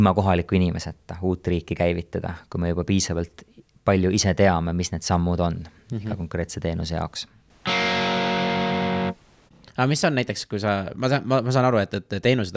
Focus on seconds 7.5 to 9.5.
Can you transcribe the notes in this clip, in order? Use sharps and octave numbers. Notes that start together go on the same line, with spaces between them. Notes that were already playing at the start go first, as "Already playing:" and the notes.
F#3 A#3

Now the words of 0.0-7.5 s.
ilma kohaliku inimeseta uut riiki käivitada, kui me juba piisavalt palju ise teame, mis need sammud on mm -hmm. iga konkreetse teenuse jaoks